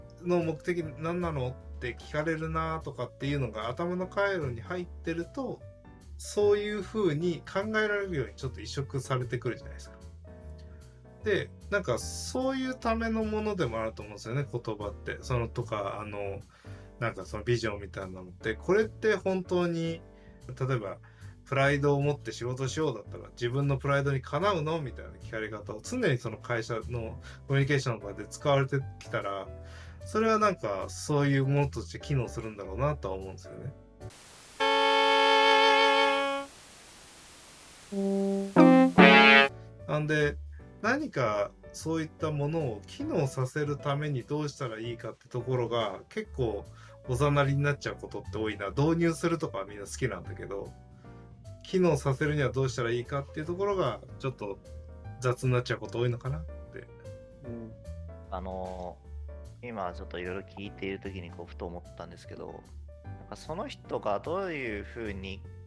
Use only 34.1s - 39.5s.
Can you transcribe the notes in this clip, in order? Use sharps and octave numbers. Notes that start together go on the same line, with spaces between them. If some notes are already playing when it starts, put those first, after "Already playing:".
C#4 A4
G3
F3 C4 D#4 D6
C#3 F#3 A3 D4 F#4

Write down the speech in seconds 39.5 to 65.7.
なんで、何かそういったものを機能させるためにどうしたらいいかってところが結構おざなりになっちゃうことって多いな。導入するとかはみんな好きなんだけど、機能させるにはどうしたらいいかっていうところがちょっと雑になっちゃうこと多いのかなって。うんあの今ちょっといろいろ聞いている時にこうふと思ったんですけどなんかその人がどういうふうに